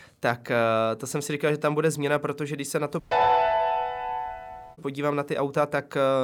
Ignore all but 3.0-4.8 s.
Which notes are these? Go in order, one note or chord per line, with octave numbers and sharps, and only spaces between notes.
B4 E5 F#5 G#5 A5 A6